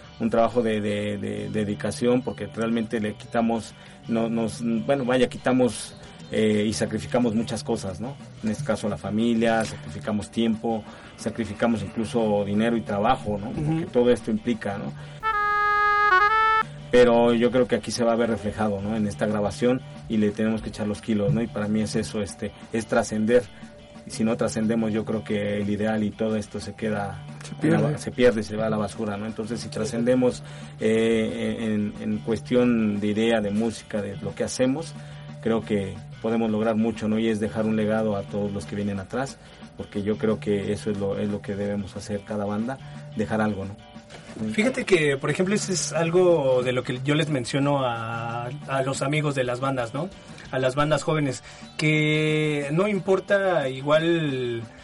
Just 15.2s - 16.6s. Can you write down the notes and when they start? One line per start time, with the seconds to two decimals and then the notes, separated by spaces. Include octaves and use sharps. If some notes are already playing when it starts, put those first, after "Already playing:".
15.24 A4
15.33 G#4
16.11 F#4
16.20 G#4
16.29 A4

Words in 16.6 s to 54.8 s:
pero yo creo que aquí se va a ver reflejado ¿no? en esta grabación y le tenemos que echar los kilos ¿no? y para mí es eso este es trascender si no trascendemos yo creo que el ideal y todo esto se queda se pierde, se, pierde se va a la basura no entonces si trascendemos eh, en, en cuestión de idea de música de lo que hacemos creo que podemos lograr mucho no y es dejar un legado a todos los que vienen atrás porque yo creo que eso es lo es lo que debemos hacer cada banda dejar algo no Fíjate que, por ejemplo, eso es algo de lo que yo les menciono a, a los amigos de las bandas, ¿no? A las bandas jóvenes, que no importa igual